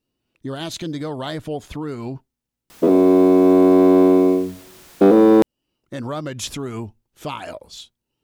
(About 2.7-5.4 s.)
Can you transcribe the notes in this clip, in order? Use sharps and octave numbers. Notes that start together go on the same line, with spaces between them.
E2
F#2
G2
A2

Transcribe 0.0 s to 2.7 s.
you're asking to go rifle through